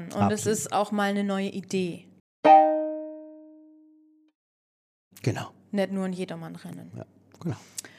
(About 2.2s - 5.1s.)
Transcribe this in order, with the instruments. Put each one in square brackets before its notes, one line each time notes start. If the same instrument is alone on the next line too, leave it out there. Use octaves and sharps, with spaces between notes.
[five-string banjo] D#4 D#5 G5 A5